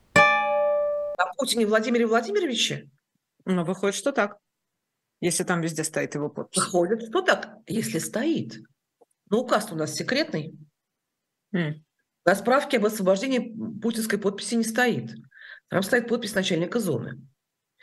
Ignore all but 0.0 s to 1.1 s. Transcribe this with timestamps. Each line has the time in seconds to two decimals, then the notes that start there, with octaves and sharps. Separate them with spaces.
0.16 D5 G#5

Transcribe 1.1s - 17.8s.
На Путине Владимире Владимировиче? Ну, выходит, что так. Если там везде стоит его подпись. Выходит, что так, если стоит. Но указ у нас секретный. Mm. На справке об освобождении путинской подписи не стоит. Там стоит подпись начальника зоны.